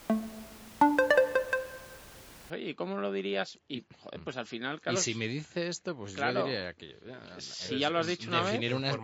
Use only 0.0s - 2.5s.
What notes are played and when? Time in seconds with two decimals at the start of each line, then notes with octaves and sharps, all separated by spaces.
0.10 A3
0.81 D4
0.99 C5
1.10 D5
1.17 C5
1.35 C5
1.53 C5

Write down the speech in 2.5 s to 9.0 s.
Oye, ¿y cómo lo dirías? Y, joder, pues al final, Y Carlos... si me dice esto, pues Claro. yo diría aquello. Si ya lo has dicho una vez, Definir una